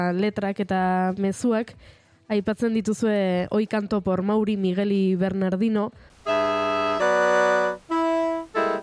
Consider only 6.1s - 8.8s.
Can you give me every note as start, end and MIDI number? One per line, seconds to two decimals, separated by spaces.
6.27 6.96 43
6.27 6.96 68
6.27 6.96 76
6.99 7.71 54
6.99 7.71 59
6.99 7.71 71
6.99 7.71 74
7.90 8.39 64
8.55 8.75 55
8.55 8.75 56
8.55 8.75 58
8.55 8.75 64
8.55 8.75 69